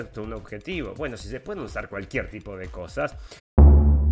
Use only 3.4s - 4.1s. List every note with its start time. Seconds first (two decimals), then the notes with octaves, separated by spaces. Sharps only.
3.58 D2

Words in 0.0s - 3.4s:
a un objetivo? Bueno, si se pueden usar cualquier tipo de cosas,